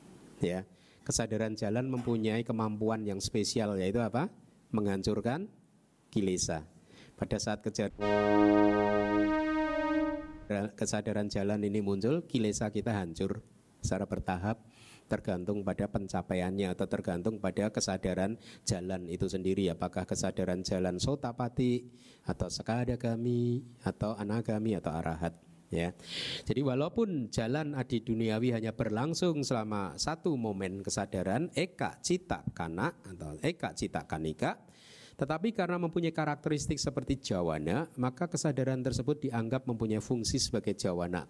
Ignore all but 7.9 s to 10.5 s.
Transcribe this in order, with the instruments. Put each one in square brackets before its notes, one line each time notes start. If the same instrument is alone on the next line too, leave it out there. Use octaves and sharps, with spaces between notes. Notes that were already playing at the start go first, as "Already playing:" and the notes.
[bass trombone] G#2 [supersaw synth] D#4
[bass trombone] D4